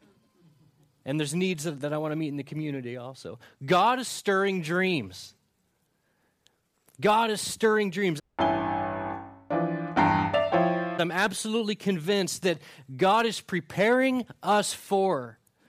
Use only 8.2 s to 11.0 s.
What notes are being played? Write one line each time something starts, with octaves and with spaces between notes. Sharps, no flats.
A1 G2 E4 G#5 G7
E3 F3 D4
A#1 E2 G2 G5 A#5 C7
D5 E5 F7
F3 E4 C5 C#5 G5